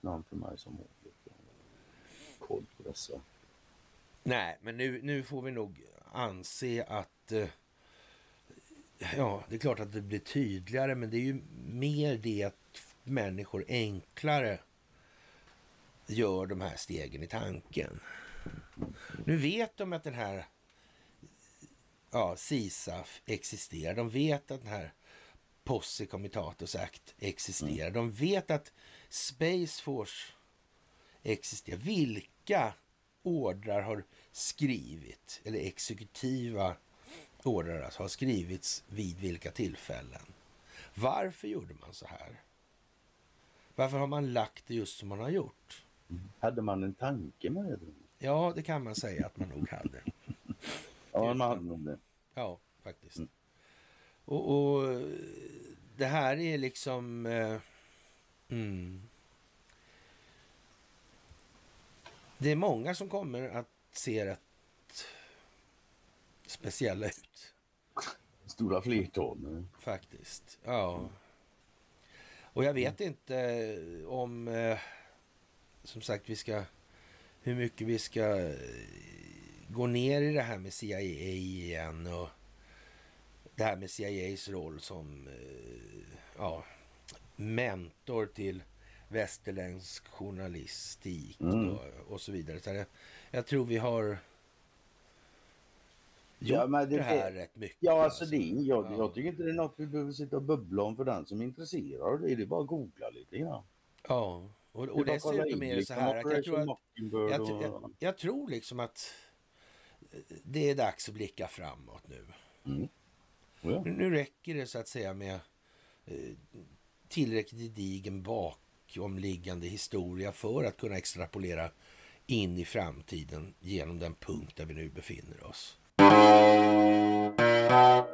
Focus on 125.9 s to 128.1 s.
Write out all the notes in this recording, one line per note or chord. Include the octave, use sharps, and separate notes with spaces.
G2
G#2
A#2
B2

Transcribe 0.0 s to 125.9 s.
namn för mig som har koll på dessa. Nej, men nu, nu får vi nog anse att eh, ja, det är klart att det blir tydligare, men det är ju mer det att människor enklare gör de här stegen i tanken. Nu vet de att den här ja, CISAF existerar. De vet att den här Posse Comitatus Act existerar. Mm. De vet att Space Force existerar. Vilka ordrar har skrivit, eller exekutiva ordrar alltså, har skrivits vid vilka tillfällen. Varför gjorde man så här? Varför har man lagt det just som man har gjort? Hade man en tanke med det? Ja, det kan man säga att man nog hade. ja, man hade nog det. Ja, faktiskt. Mm. Och, och, det här är liksom... Eh, mm. Det är många som kommer att se rätt speciella ut. Stora flertal. Faktiskt, ja. Och jag vet inte om, eh, som sagt, vi ska, hur mycket vi ska eh, gå ner i det här med CIA igen och det här med CIAs roll som eh, ja, mentor till västerländsk journalistik mm. och, och, så vidare. Så jag, jag, tror vi har gjort ja, det, det, här rätt mycket. Ja, alltså, det, jag, ja. jag tycker inte det är något vi behöver sitta och bubbla om för den som är intresserad. Det är det bara att googla lite grann. Ja, och, och dessutom är det så här att jag tror att jag, jag, jag, tror liksom att det är dags att blicka framåt nu. Mm. Ja. Nu, nu räcker det så att säga med eh, tillräckligt gedigen bak bakomliggande historia för att kunna extrapolera in i framtiden genom den punkt där vi nu befinner oss.